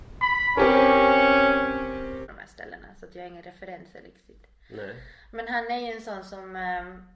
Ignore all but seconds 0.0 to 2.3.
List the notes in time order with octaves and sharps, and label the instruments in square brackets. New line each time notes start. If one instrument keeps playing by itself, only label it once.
[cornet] B5
[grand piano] C4 G4 A#4 [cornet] C#4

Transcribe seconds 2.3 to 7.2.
de här ställena. Så jag har inga referenser riktigt. Nej. Men han är ju en sån som, eh,